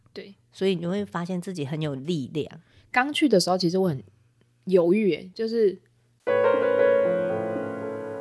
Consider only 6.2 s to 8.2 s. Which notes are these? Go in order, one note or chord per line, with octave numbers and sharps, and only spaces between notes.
A2 B4 C#5
A#4 C5
C#4
B4 C#5
A3 B4 C#5
F3
A2
C#4
A3